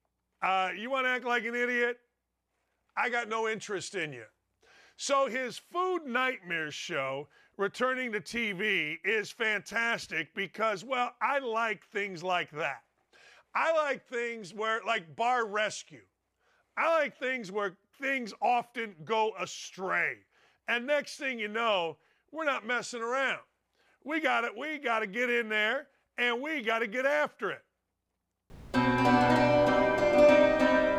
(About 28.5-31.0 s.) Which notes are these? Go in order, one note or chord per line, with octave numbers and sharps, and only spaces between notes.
B2 C4
C4
B3 D4
B2
D#4
B3 D4
G3 C4 D#4
D4 F4
B3
D4
C4 D#4
G3 C4 D#4